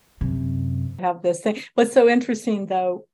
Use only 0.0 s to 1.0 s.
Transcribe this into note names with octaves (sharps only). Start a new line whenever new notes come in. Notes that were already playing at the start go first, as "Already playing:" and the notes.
F#2 C3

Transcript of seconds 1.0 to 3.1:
have this thing. What's so interesting, though,